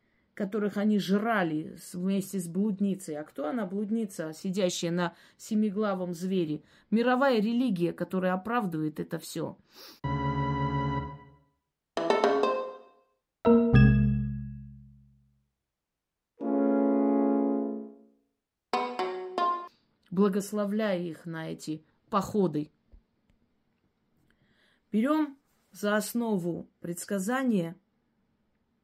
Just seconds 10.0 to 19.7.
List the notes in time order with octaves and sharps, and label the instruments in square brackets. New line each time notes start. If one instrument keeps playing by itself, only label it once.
[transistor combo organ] D2 C#3 B5
[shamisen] E3
A4
C#3
C5
[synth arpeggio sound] A#3 A#4 E5
B1 C3 G#3 G#6 E7
[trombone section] A3 C#4 F4 G#4 B4
[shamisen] B3
F#3
F4